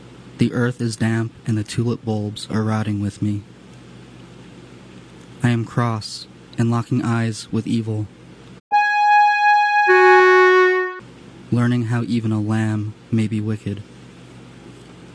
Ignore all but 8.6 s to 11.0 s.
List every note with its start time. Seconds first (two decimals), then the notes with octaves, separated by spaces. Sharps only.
8.73 G#5
9.89 F#4